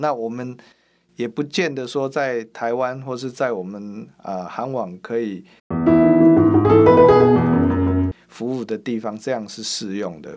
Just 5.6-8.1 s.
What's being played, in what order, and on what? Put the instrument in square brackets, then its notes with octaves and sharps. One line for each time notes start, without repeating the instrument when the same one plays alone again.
[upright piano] E2
E2 E4
D#3
E3
G#2
G#2
G#4
E3 A4
E2 B4
B4
B2
G#4
B2 G#4
E2
F#2
F#2
F#2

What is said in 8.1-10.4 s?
服务的地方这样是适用的。